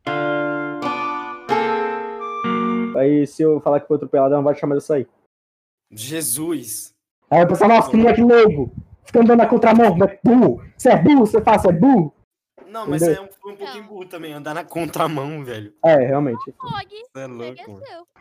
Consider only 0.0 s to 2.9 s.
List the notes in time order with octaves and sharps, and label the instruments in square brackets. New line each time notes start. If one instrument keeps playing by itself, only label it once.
[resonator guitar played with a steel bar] D3 [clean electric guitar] F4 [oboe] F5
[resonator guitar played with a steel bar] B3 D4 [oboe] D6
[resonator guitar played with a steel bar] A#3 G#4 A4 [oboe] C4
[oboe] D6
[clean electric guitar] F#3 A#3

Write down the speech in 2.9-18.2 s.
Aí se eu falar que foi atropelado, ela não vai deixar mais eu sair. Jesus. Aí eu pensava, nossa, que moleque louco. Fica andando na contramão, moleque burro. Você é burro, você faz, você é burro. Não, mas Entendeu? é um, foi um pouquinho burro também, andar na contramão, velho. É, realmente. Você é louco, mano. mereceu.